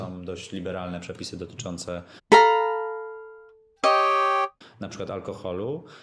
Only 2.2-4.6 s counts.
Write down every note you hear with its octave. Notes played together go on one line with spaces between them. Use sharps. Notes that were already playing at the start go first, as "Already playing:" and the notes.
A4 F5 A#5 B5
G4 C#5 D#5 G5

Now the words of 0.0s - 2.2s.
są dość liberalne przepisy dotyczące